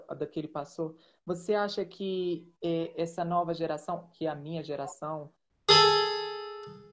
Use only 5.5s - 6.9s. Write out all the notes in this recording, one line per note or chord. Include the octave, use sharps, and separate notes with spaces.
G#4 A4 G#5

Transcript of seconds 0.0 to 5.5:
do que ele passou. Você acha que eh, essa nova geração, que é a minha geração,